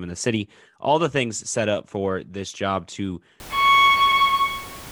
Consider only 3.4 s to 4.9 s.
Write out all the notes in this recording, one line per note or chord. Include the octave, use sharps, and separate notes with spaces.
C#6